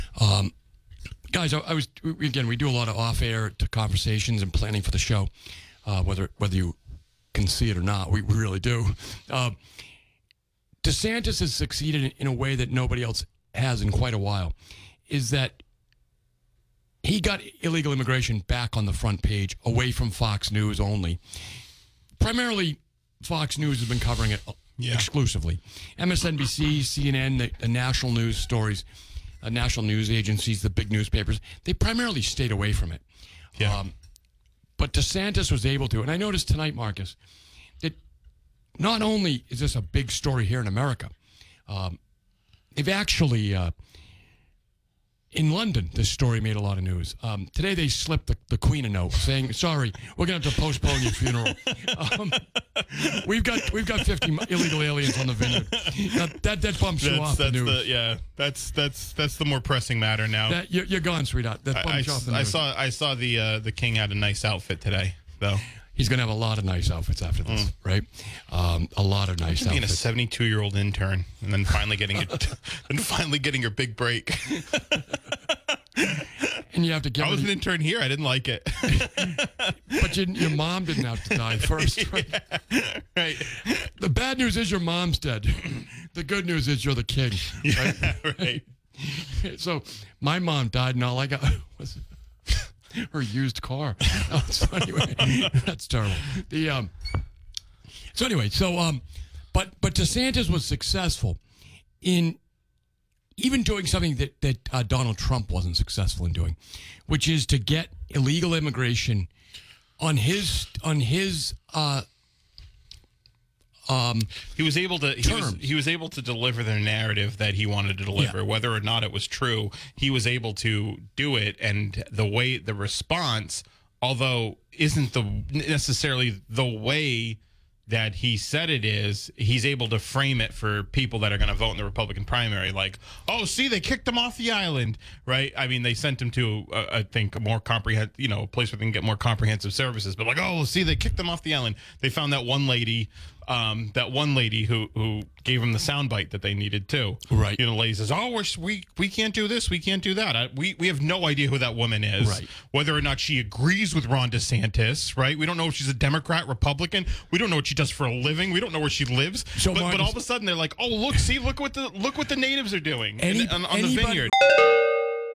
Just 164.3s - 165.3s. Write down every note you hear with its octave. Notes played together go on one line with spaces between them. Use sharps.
G5
C#5
D5
A#4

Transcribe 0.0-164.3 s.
guys, I, I was we- again. We do a lot of off-air to conversations and planning for the show, uh, whether whether you can see it or not. We, we really do. Uh, DeSantis has succeeded in, a way that nobody else has in quite a while. Is that he got illegal immigration back on the front page, away from Fox News only. Primarily, Fox News has been covering it Yeah. exclusively. MSNBC, CNN, the, the national news stories, uh, national news agencies, the big newspapers, they primarily stayed away from it. Yeah. Um, but DeSantis was able to. And I noticed tonight, Marcus, that not only is this a big story here in America, um, they've actually, uh, in London, this story made a lot of news. Um, today they slipped the, the Queen a note saying, "Sorry, we're going to have to postpone your funeral. Um, we've got we've got 50 illegal aliens on the vineyard. That that, that bumps you That's off the news. the yeah. That's that's that's the more pressing matter now. That, you're, you're gone, sweetheart. That I, bumps you off the I news. saw I saw the uh, the king had a nice outfit today though. He's going to have a lot of nice outfits after this, right? Um, a lot of nice outfits. Being a 72 year old intern and then finally getting it and finally getting your big break. and you have to get I was an intern here. I didn't like it. But you, your mom didn't have to die first. Right? right. The bad news is your mom's dead. The good news is you're the king. Right? right. So my mom died, and all I got was her used car. So anyway, that's terrible. The um. So anyway, so um, but but DeSantis was successful in even doing something that that uh, Donald Trump wasn't successful in doing, which is to get illegal immigration on his on his uh He was able to he was, he was able to deliver the narrative that he wanted to deliver, Yeah. whether or not it was true. He was able to do it, and the way the response, although isn't the necessarily the way that he said it is, he's able to frame it for people that are going to vote in the Republican primary. Like, oh, see, they kicked him off the island, right? I mean, they sent him to, uh, I think, a more comprehensive, you know, a place where they can get more comprehensive services. But like, oh, see, they kicked him off the island. They found that one lady, um, that one lady who who gave him the soundbite that they needed too. Right. You know, lady says, oh, we're, we we can't do this, we can't do that. I, we we have no idea who that woman is. Right. Whether or not she agrees with Ron DeSantis, right? We don't know if she's a Democrat, Republican. We don't know what she does for a living. We don't know where she lives. So, but, but all of a sudden they're like, oh, look, see, look what the look what the natives are doing in- Any, on, on the vineyard.